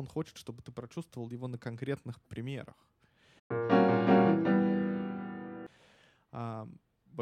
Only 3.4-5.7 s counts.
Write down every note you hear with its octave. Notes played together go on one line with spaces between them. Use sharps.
A#2
G3 A#3 C#4 F#4
A#2
G3 A#3 C#4 F#4
E3
G3 B3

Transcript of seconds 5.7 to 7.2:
А, в